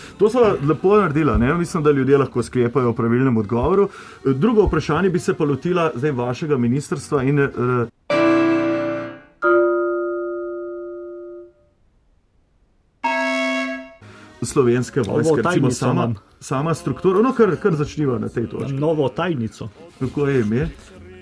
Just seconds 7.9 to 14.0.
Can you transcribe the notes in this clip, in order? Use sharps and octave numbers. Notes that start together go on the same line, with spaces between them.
A#1 D3 C4 E4 D5
F4 D5 D#6 F6
C4 C#5 E5 A#5